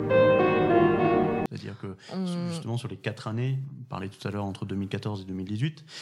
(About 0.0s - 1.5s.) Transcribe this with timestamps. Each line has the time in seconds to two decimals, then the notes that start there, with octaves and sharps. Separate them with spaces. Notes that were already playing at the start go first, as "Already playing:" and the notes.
Already playing: A1 G2 D#3 G3 A#3
0.10 C5
0.39 F#4
0.70 F4
0.99 F#4